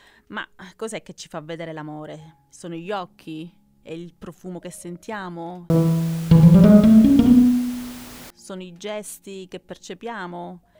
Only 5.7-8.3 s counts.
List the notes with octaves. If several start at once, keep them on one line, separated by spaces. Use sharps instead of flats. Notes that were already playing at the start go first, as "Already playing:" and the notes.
Already playing: E3
E3
F3
G3
G#3
A3
C#4
A#3
B3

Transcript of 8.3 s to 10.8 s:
Sono i gesti che percepiamo?